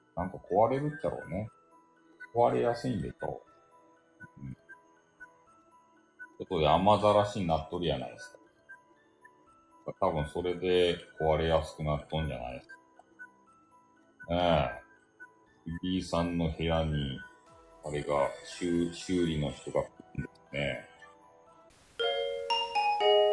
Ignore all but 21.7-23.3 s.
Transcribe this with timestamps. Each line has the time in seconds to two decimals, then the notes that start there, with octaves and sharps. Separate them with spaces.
21.99 A#4 C#5 F5
22.50 A#5
22.75 G#5
23.00 G#4 D#5 F#5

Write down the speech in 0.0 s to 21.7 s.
なんか壊れるっちゃろうね。壊れやすいんでしょう。うん。外で雨ざらしになっとるやないですか。多分それで壊れやすくなっとんじゃないですか。ねえ。B さんの部屋に、あれが、修修理の人が来るんですね。